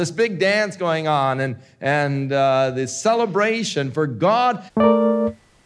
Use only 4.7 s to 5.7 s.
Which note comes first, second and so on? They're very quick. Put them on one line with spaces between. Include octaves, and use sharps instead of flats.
A3 D5 A#4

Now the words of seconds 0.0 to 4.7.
this big dance going on, and, and uh, this celebration, for God